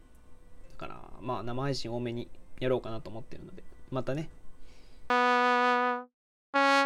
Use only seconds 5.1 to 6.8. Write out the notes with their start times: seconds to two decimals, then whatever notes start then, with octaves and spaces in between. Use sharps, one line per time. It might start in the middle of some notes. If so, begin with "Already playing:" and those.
Already playing: B3
6.55 C#4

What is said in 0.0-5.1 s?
だからまあ生配信多めにやろうかなと思ってるので。またね。